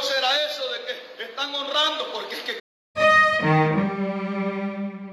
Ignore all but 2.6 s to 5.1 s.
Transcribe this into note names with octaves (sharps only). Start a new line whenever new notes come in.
D#5
D#3
G3